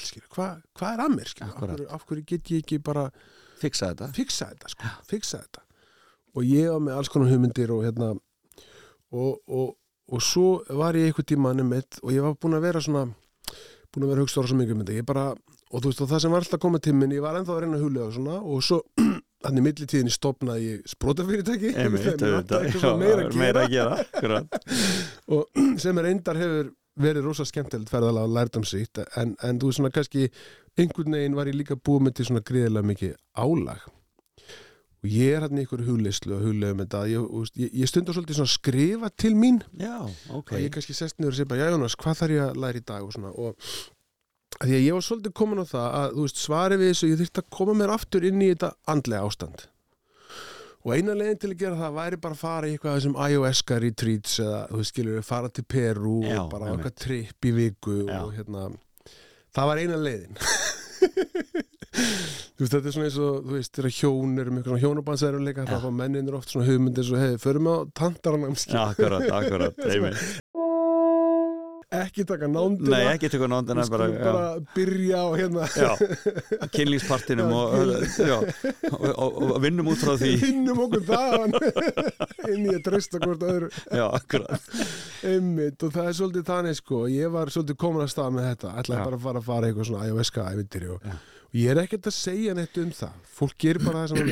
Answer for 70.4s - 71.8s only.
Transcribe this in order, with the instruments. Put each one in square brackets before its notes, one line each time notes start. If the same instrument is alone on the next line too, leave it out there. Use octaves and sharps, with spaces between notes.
[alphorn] E4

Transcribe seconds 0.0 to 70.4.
alls, skilur, Hva, hvað er að mér, af hverju, af hverju get ég ekki bara Fiksa þetta. fiksa þetta, sko, fiksa þetta og ég var með alls konar hugmyndir og hérna og, og, og svo var ég einhvern tíma mitt og ég var búin að vera svona búin að vera hugst ára svo mikið um þetta. Ég bara, og þú veist, og það sem var alltaf að til minn ég var ennþá að reyna að huglega og svona og svo þannig í millitíðinni stopnaði ég sprótafyrirtæki meira að gera. að og sem er reyndar hefur verið rosa skemmtilegt ferðalega og lært um sitt en, en þú veist svona kannski einhvern veginn var ég líka búið með til svona gríðilega mikið álag og ég er í ykkur hugleyslu og huglega um þetta ég, ég, ég stundar svolítið svona að skrifa til mín. Já, ok. Og ég kannski sest niður og sé bara, já Jónas, hvað þarf ég að læra í dag? Og svona og því að ég var svolítið komin á það að þú veist, svari við þessu, ég þyrfti að koma mér aftur inn í þetta andlega ástand. Og eina leiðin til að gera það væri bara að fara í eitthvað þessum ayahuasca retreats eða þú veist, skilur fara til Peru Já, og bara eitthvað tripp í viku Já. og hérna það var eina leiðin þú veist, þetta er svona eins og þú veist, þegar hjón eru með eitthvað hjónabandsæruleika þá fá menninir oft svona hugmyndir svo, hei, förum á tantaranamski Já, akkurat, akkurat einmitt.